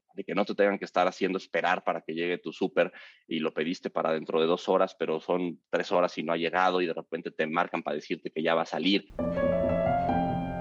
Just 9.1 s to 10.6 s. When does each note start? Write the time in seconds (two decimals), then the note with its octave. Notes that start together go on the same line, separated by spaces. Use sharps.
9.19 F2 D5
9.36 C#5
9.42 F2
9.52 E5
9.63 F2
9.69 E5
9.86 C3 F5
10.08 F2 G5
10.30 C3